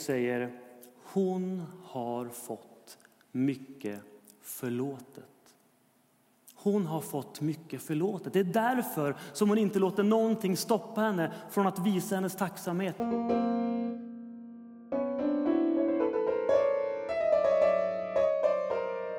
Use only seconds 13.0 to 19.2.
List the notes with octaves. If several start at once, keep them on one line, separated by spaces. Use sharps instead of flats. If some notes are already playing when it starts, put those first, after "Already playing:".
Already playing: A#3
A#3
A#3 C4
B3 C#4
C4 D4
E4 F#4
C#5
C5
A4 B4
A4 B4
A#4 C5
C#5
C5 D5
E5
D#5
D5
C#5 D#5
D5 E5
C#5 D#5
C5 D5
A#4 C5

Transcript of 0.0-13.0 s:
säger hon har fått mycket förlåtet. Hon har fått mycket förlåtet. Det är därför som hon inte låter någonting stoppa henne från att visa hennes tacksamhet